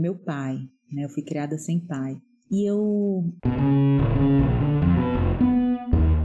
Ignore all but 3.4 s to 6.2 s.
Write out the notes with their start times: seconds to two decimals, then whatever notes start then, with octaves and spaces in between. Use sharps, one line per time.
3.45 B2
3.58 C#3
3.99 D1
4.15 C#3
4.39 A#1
4.60 D3
4.82 F2
4.97 B2
5.15 F1
5.41 B3
5.93 D#2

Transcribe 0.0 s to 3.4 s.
meu pai, né? Eu fui criada sem pai. E eu